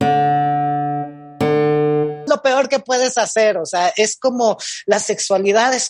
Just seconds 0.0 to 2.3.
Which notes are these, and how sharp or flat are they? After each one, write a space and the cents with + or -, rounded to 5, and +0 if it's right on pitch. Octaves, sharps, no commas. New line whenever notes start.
D3 -15
D3 +30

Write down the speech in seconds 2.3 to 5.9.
lo peor que puedes hacer, o sea, es como la sexualidad es